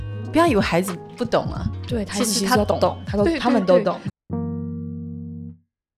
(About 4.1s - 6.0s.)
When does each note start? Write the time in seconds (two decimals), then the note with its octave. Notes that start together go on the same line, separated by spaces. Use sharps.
4.30 F#2 E3 A#3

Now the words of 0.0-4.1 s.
不要以为孩子不懂啊，对，其实他懂，他都他们都懂。